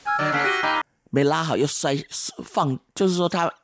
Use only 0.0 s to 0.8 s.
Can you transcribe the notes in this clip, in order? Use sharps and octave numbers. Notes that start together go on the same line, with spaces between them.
G#5 E6 F6 G#6
D3 F#3 D5
C#3 A#3 C#4 F#6 B6 C7
F#4 G4 A#6 D#7 G7
A#2 D#4 G5 A#5 B5 D6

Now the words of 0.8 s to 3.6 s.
没拉好又摔放，就是说他。